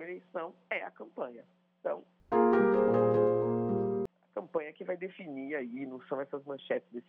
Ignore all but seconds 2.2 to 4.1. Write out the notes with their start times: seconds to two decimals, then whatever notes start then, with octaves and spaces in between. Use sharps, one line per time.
2.32 A#3 F4 G#4
2.53 G4 A#4
2.59 G3
2.73 G#4 C5
2.87 A#2
2.94 G#4 C5
3.14 A#2 G#4 C5
3.42 A#3
3.69 G3